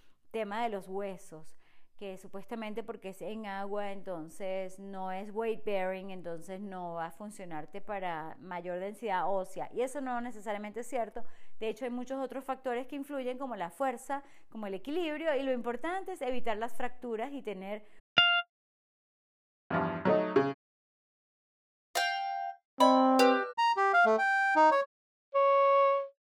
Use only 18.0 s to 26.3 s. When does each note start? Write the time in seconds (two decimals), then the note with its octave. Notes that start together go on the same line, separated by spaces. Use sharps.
18.18 F5
19.70 E2 G2 F3
20.05 F#3 A3 D#4
20.36 C#3
21.95 F5 G5
22.80 C4 D5 D#5 B5
23.19 G4 B4 F#6
23.58 A#5
23.77 G4
23.93 F5
24.05 A3
24.18 G5
24.56 D#4
24.71 C#5
25.35 C#5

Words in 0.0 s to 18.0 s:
tema de los huesos que supuestamente porque es en agua, entonces no es weight bearing, entonces no va a funcionarte para mayor densidad ósea. Y eso no necesariamente es cierto. De hecho, hay muchos otros factores que influyen, como la fuerza, como el equilibrio, y lo importante es evitar las fracturas y tener